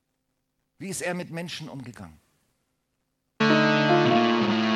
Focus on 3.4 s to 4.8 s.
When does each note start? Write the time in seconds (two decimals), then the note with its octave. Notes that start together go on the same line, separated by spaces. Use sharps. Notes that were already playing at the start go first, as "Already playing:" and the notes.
Already playing: D3 A3
3.50 D#4
3.89 F4
4.05 B2
4.10 A#2 F4
4.40 G#2
4.50 A2